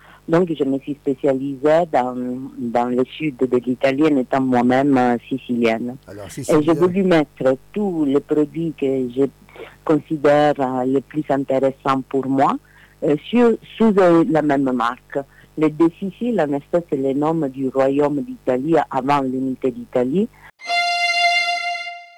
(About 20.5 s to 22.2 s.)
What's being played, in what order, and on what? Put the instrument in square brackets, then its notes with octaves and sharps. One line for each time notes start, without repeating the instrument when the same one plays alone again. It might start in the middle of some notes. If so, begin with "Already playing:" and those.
[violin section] F5 C7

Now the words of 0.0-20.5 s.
Donc je me suis spécialisée dans, dans le sud de l'Italie en étant moi-même euh, sicilienne. Et j'ai voulu mettre tous les produits que je considère euh, les plus intéressants pour moi sous la même marque. Les deux Siciles, en effet, c'est le nom du royaume d'Italie avant l'unité d'Italie.